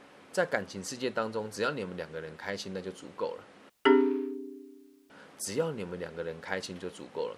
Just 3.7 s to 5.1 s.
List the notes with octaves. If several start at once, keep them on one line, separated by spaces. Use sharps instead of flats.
C4 D4 G4 G#4